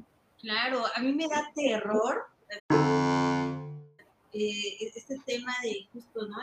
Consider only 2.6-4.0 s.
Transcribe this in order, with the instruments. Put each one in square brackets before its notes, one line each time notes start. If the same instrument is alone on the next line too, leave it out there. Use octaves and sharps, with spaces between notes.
[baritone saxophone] F2 [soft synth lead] D3 [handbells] D#4 F4 A4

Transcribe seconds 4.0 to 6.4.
eh, este tema de justo, ¿no?